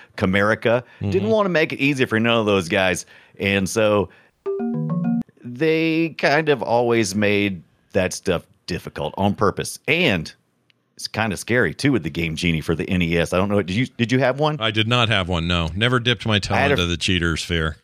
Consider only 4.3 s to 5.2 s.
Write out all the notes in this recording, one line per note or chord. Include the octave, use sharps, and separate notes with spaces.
G4
A#3
D#3
F3
A#3